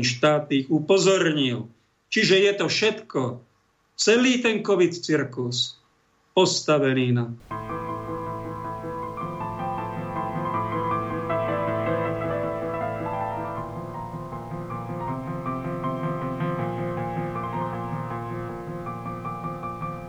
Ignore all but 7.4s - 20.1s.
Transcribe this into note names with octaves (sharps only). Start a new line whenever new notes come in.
A2 C6
E3 D6
A2 C6
E3
A2
E3
A2
E3
A2 C6
D6
F3 C6
A2 A5
F3 G5
A2 A5
F3
A2 C6
F3
C6
A2 D6
E3 C6
A2 D6
E3 C6
A2 E5
E3 D5
A2
E3 C5
A2 E5
E3 E5
D5
A2
E3
E5
A2 F5
E3
A5
G5
A2 A5
A#5
E3
D6
A#2 C6
F3
A#2 A#5
F3
A#2 C6
F3
A#2 D6
F3
A#5
C3 C6
F3
C3 D6
F3
C3 C6
F3
C3
F3
A#2
F3
A#2
F3
A#2 D6
C6
F3 A#5
C6
A#2
F3
A#2
F3
A#2
F3
A#2 D6
F3 D6
A#2 D6
F3 D6
A#2 D6
F3 D6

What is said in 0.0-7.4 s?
štátnych upozornil. Čiže je to všetko, celý ten COVID cirkus postavený na